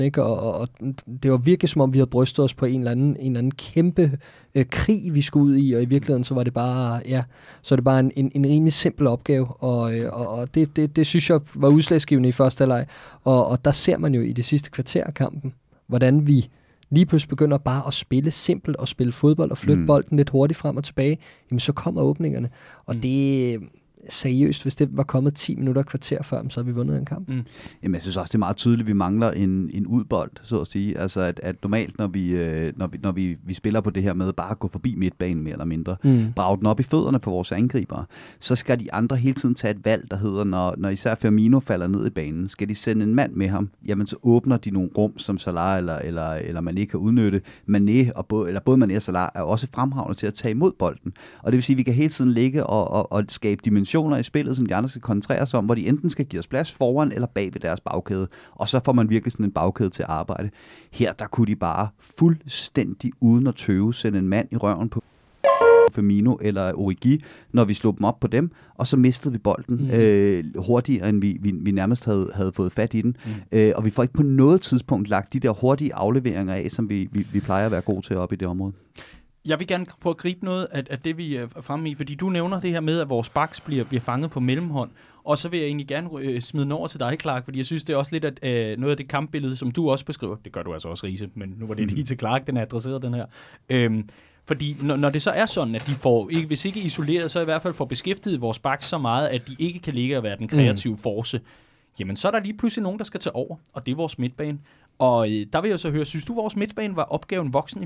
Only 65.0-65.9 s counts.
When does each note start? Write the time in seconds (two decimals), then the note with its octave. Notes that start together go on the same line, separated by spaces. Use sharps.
65.44 C#5 E5 C6
65.61 A#4